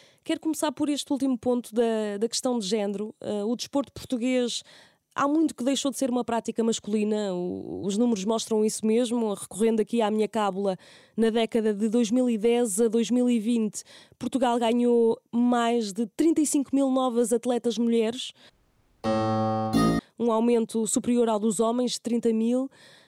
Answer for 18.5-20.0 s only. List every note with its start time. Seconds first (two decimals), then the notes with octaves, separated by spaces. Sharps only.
19.04 A2
19.73 A1 D#5 F5